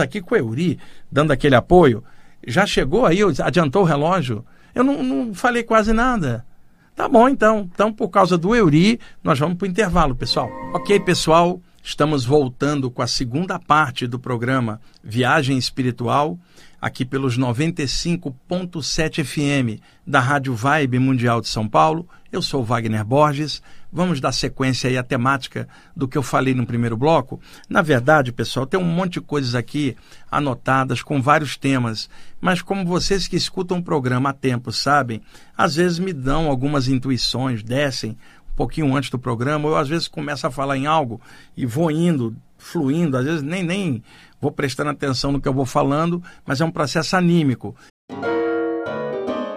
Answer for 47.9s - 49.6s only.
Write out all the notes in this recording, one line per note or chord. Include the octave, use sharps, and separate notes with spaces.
G2 C#3
E4 A#4 C#5 F5
D2 D3 D4 B4 C#5 D#5
G4
G#3 D4 C5 C#5 D#5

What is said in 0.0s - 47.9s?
aqui com o Euri, dando aquele apoio. Já chegou aí, adiantou o relógio? Eu não, não falei quase nada. Tá bom, então. Então, por causa do Euri, nós vamos para o intervalo, pessoal. Ok, pessoal, estamos voltando com a segunda parte do programa Viagem Espiritual aqui pelos 95.7 FM da Rádio Vibe Mundial de São Paulo. Eu sou Wagner Borges. Vamos dar sequência aí à temática do que eu falei no primeiro bloco. Na verdade, pessoal, tem um monte de coisas aqui anotadas com vários temas, mas como vocês que escutam o programa há tempo sabem, às vezes me dão algumas intuições, descem pouquinho antes do programa, eu às vezes começo a falar em algo e vou indo, fluindo, às vezes nem nem vou prestando atenção no que eu vou falando, mas é um processo anímico.